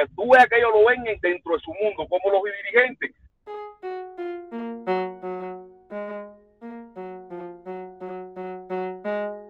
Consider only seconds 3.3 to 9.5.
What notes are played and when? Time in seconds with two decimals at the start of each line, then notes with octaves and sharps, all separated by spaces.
3.47 G#4
3.83 F#4
4.18 F4
4.52 A#3
4.87 F#3
5.22 F#3
5.91 G#3
6.62 A#3
6.96 F#3
7.31 F3
7.66 F#3
8.01 F#3
8.36 F#3
8.70 F#3
9.05 G#3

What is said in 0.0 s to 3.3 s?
que tú veas que ellos lo ven dentro de su mundo, como los dirigentes